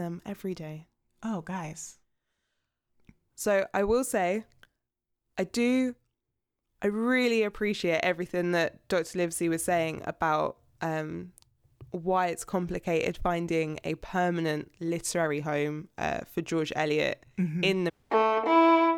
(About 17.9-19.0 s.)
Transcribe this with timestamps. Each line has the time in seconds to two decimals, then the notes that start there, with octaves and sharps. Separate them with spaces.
18.11 A3
18.47 E4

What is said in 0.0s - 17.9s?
them every day. Oh, guys. So I will say, I do, I really appreciate everything that Dr. Livesey was saying about um, why it's complicated finding a permanent literary home uh, for George Eliot in the